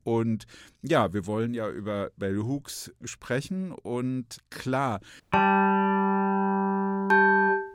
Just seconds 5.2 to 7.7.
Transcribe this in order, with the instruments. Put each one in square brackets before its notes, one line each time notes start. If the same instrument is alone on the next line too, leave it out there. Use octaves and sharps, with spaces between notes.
[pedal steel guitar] G3 [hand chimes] A5
[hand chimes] G4 A5 G6